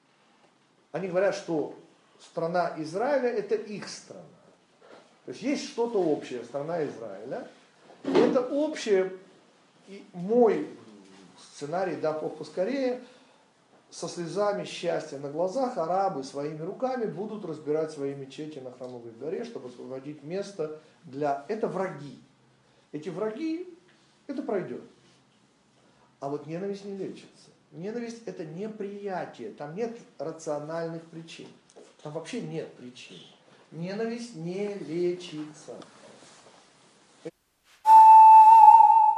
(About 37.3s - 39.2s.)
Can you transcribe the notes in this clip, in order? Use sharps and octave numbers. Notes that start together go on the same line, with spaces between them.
A5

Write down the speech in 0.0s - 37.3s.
Они говорят, что страна Израиля– это их страна. То есть есть что-то общее, страна Израиля. И это общее, и мой сценарий, да, поскорее, со слезами счастья на глазах арабы своими руками будут разбирать свои мечети на Храмовой горе, чтобы освободить место для... Это враги. Эти враги, это пройдет. А вот ненависть не лечится. Ненависть это неприятие, там нет рациональных причин. Там вообще нет причин. Ненависть не лечится. Э,